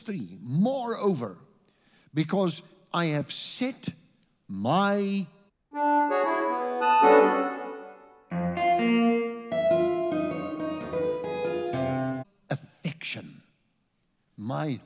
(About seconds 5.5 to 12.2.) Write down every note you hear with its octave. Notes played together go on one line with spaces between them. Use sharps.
D4
F#4 G#4 C#5
E4
B3
A5 D#6 F#6
G3 B3 C#4 D4 F#4 A4
F2
F4
A#3
E5
F4
D#4
C#5
D#4
D2
B4
G#4
F4
C3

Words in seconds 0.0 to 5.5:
3 Moreover, because I have set my